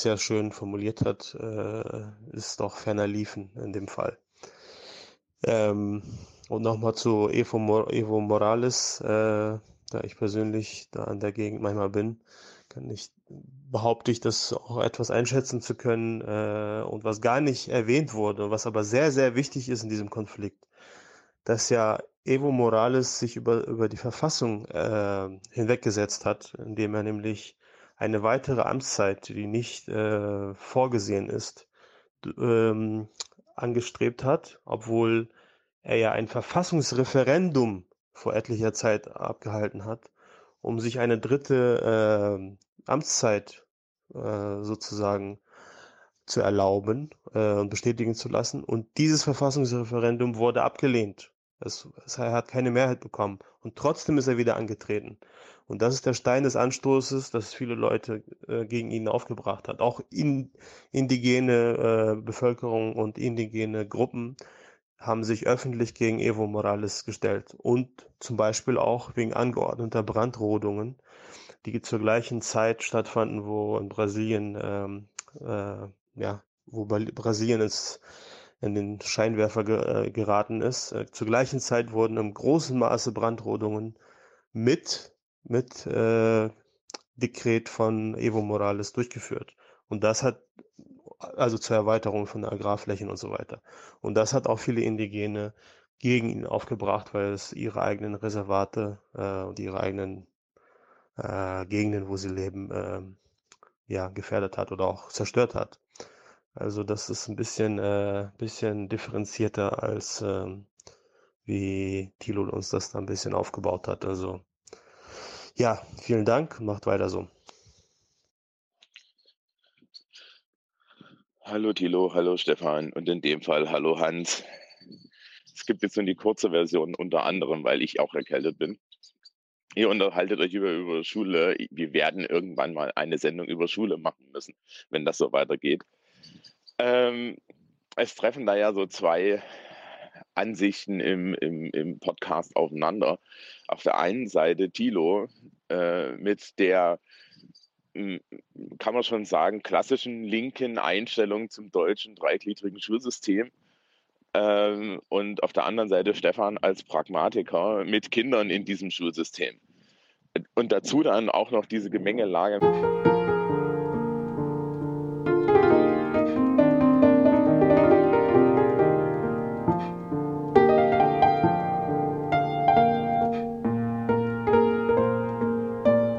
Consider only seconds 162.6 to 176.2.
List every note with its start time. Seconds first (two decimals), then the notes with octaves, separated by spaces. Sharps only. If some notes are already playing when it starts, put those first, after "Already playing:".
162.61 F3 G#4
162.83 A#4
163.05 F3 A#4
163.28 G#4
163.49 D3
163.94 A#3
164.37 D3
164.81 D3
165.26 D3 F4
165.48 G#4
165.55 G4
165.63 F4
165.70 A#3 D#4
166.14 A#3 D#4
166.36 C4
166.58 D#3 D4
166.81 C4
167.02 A#3 D4
167.25 D4
167.32 D#4
167.46 D#3
167.61 G4
167.70 D4
167.77 D#4
167.83 F4
167.91 D#3 G4
168.13 A#4
168.28 F4
168.34 C3 G4
168.57 G#4
168.79 D#3 G4
169.23 A#3
169.68 F3
170.12 D3
170.55 A#3 G4
170.69 D#5
170.78 F5
170.92 F5
171.00 D3 G5
171.22 G5
171.43 F3
171.88 D3
172.32 D3 F5
172.68 G5
172.76 A#3 F5
173.21 A#3
173.65 A#2
174.09 A#2 A#4
174.47 G#4
174.53 A#3 A#4
174.89 A#4
174.97 A#2 C5
175.41 A#3
175.85 A#2 D5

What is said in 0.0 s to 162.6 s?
ja schön formuliert hat, äh, ist doch ferner liefen in dem Fall. Ähm, und nochmal zu Evo, Mor Evo Morales, äh, da ich persönlich da an der Gegend manchmal bin, kann ich, behaupte ich, das auch etwas einschätzen zu können äh, und was gar nicht erwähnt wurde, was aber sehr, sehr wichtig ist in diesem Konflikt, dass ja Evo Morales sich über, über die Verfassung äh, hinweggesetzt hat, indem er nämlich eine weitere Amtszeit, die nicht äh, vorgesehen ist, ähm, angestrebt hat, obwohl er ja ein Verfassungsreferendum vor etlicher Zeit abgehalten hat, um sich eine dritte äh, Amtszeit äh, sozusagen zu erlauben äh, und bestätigen zu lassen. Und dieses Verfassungsreferendum wurde abgelehnt. Es, es, er hat keine Mehrheit bekommen. Und trotzdem ist er wieder angetreten. Und das ist der Stein des Anstoßes, dass viele Leute äh, gegen ihn aufgebracht hat. Auch in, indigene äh, Bevölkerung und indigene Gruppen haben sich öffentlich gegen Evo Morales gestellt. Und zum Beispiel auch wegen angeordneter Brandrodungen, die zur gleichen Zeit stattfanden, wo in Brasilien, ähm, äh, ja, wo Brasilien ist in den Scheinwerfer ge äh, geraten ist. Äh, zur gleichen Zeit wurden im großen Maße Brandrodungen mit, mit äh, Dekret von Evo Morales durchgeführt. Und das hat, also zur Erweiterung von Agrarflächen und so weiter. Und das hat auch viele Indigene gegen ihn aufgebracht, weil es ihre eigenen Reservate äh, und ihre eigenen äh, Gegenden, wo sie leben, äh, ja, gefährdet hat oder auch zerstört hat. Also das ist ein bisschen, äh, bisschen differenzierter als ähm, wie Thilo uns das da ein bisschen aufgebaut hat. Also ja, vielen Dank, macht weiter so. Hallo Thilo, hallo Stefan und in dem Fall hallo Hans. Es gibt jetzt nur die kurze Version unter anderem, weil ich auch erkältet bin. Ihr unterhaltet euch über, über Schule. Wir werden irgendwann mal eine Sendung über Schule machen müssen, wenn das so weitergeht. Ähm, es treffen da ja so zwei Ansichten im, im, im Podcast aufeinander. Auf der einen Seite Thilo äh, mit der, hm, kann man schon sagen, klassischen linken Einstellung zum deutschen dreigliedrigen Schulsystem. Ähm, und auf der anderen Seite Stefan als Pragmatiker mit Kindern in diesem Schulsystem. Und dazu dann auch noch diese Gemengelage